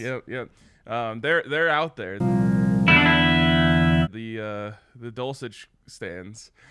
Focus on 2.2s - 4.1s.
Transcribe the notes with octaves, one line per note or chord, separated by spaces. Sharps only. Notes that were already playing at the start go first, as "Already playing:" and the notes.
Already playing: C2 A#2 F3 A#3
E2 D3 A3 E4
D4
E4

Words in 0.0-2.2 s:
Yep, yep. Um, they're they're out there.